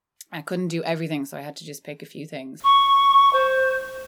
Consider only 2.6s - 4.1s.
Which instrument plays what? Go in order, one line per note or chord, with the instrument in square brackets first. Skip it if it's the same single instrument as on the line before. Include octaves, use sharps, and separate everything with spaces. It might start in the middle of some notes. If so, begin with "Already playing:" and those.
[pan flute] C#6
C5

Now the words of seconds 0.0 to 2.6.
I couldn't do everything, so I had to just pick a few things.